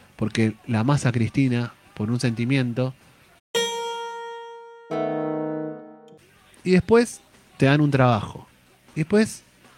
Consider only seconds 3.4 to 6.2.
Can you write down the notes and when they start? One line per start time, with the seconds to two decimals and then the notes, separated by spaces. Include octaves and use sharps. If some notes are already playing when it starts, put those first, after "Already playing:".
3.55 A#4
4.91 D#3 A3 B3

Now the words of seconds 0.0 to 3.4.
porque la masa Cristina, por un sentimiento,